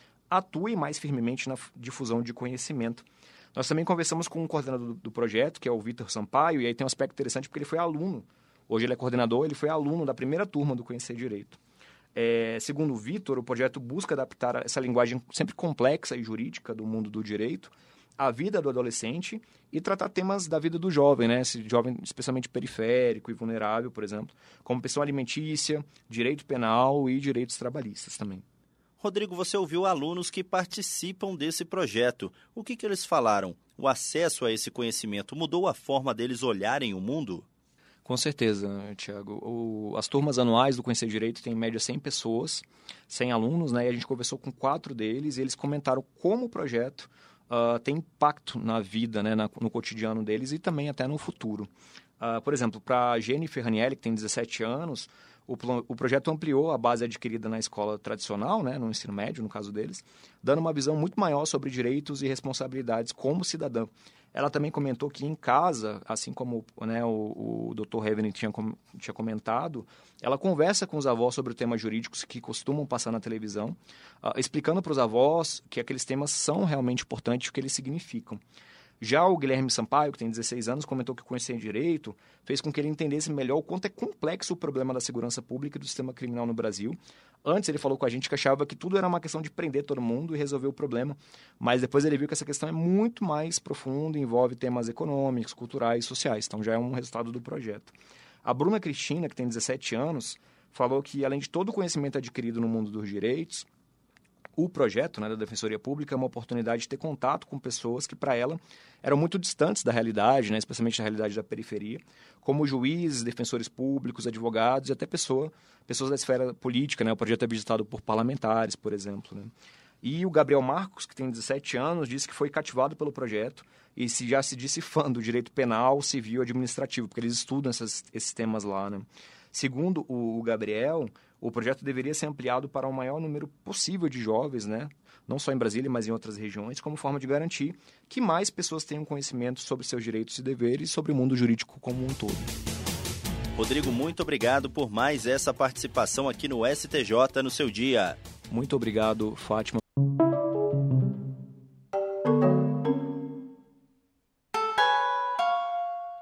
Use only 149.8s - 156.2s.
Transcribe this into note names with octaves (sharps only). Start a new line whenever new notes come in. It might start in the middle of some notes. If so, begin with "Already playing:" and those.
C#3
E4
D5
G#4
C#3
C3
G3
G4 D5 G5
D3 B3 A4 A#4 C#6
D3 F#3 G#3 F#4 C#5 G5
C4 C#4 A#4
A4
B4 C#5 G#5
F5 C#6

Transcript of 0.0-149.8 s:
atuem mais firmemente na difusão de conhecimento. Nós também conversamos com um coordenador do, do projeto, que é o Vitor Sampaio, e aí tem um aspecto interessante porque ele foi aluno. Hoje ele é coordenador, ele foi aluno da primeira turma do Conhecer Direito. É, segundo o Vitor, o projeto busca adaptar essa linguagem sempre complexa e jurídica do mundo do direito a vida do adolescente e tratar temas da vida do jovem, né? Esse jovem especialmente periférico e vulnerável, por exemplo, como pessoa alimentícia, direito penal e direitos trabalhistas também. Rodrigo, você ouviu alunos que participam desse projeto. O que, que eles falaram? O acesso a esse conhecimento mudou a forma deles olharem o mundo? Com certeza, Tiago. As turmas anuais do Conhecer Direito têm em média 100 pessoas, 100 alunos, né? E a gente conversou com quatro deles e eles comentaram como o projeto uh, tem impacto na vida, né, na, no cotidiano deles e também até no futuro. Uh, por exemplo, para a Jennifer Ranielli, que tem 17 anos, o, o, projeto ampliou a base adquirida na escola tradicional, né, no ensino médio, no caso deles, dando uma visão muito maior sobre direitos e responsabilidades como cidadã. Ela também comentou que em casa, assim como né, o, o Dr. Heaven tinha, tinha comentado, ela conversa com os avós sobre temas jurídicos que costumam passar na televisão, uh, explicando para os avós que aqueles temas são realmente importantes o que eles significam. Já o Guilherme Sampaio, que tem 16 anos, comentou que conhecer direito fez com que ele entendesse melhor o quanto é complexo o problema da segurança pública e do sistema criminal no Brasil. Antes ele falou com a gente que achava que tudo era uma questão de prender todo mundo e resolver o problema, mas depois ele viu que essa questão é muito mais profunda, envolve temas econômicos, culturais, sociais, então já é um resultado do projeto. A Bruna Cristina, que tem 17 anos, falou que além de todo o conhecimento adquirido no mundo dos direitos, o projeto né, da Defensoria Pública é uma oportunidade de ter contato com pessoas que, para ela, eram muito distantes da realidade, né, especialmente da realidade da periferia, como juízes, defensores públicos, advogados e até pessoa, pessoas da esfera política. Né, o projeto é visitado por parlamentares, por exemplo. Né. E o Gabriel Marcos, que tem 17 anos, disse que foi cativado pelo projeto e se, já se disse fã do direito penal, civil e administrativo, porque eles estudam essas, esses temas lá. Né. Segundo o Gabriel, o projeto deveria ser ampliado para o maior número possível de jovens, né? não só em Brasília, mas em outras regiões, como forma de garantir que mais pessoas tenham conhecimento sobre seus direitos e deveres e sobre o mundo jurídico como um todo. Rodrigo, muito obrigado por mais essa participação aqui no STJ no seu dia. Muito obrigado, Fátima.